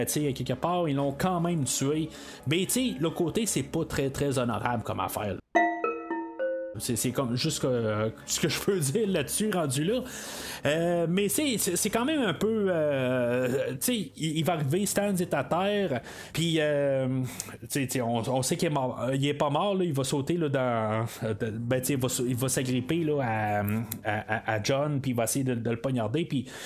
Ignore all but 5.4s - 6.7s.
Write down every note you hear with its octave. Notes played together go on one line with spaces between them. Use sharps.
E4 F5
A#4
E4
C5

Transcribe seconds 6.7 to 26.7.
C'est comme juste ce que je peux dire là-dessus, rendu là. Euh, mais, c'est quand même un peu. Euh, tu sais, il, va arriver, Stan est à terre, puis, euh, tu sais, on, sait qu'il est mort. Il est pas mort, là, il va sauter là, dans. ben, tu il va, s'agripper là, à, à, John, puis il va essayer de, le poignarder, puis